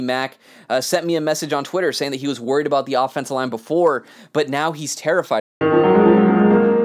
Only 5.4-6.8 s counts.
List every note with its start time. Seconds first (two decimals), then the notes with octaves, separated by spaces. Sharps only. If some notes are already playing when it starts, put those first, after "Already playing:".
5.61 D#3
5.72 F3
5.83 F#3
5.94 G#3
6.06 F3
6.17 F#3
6.28 A#3
6.40 G#3
6.50 A#3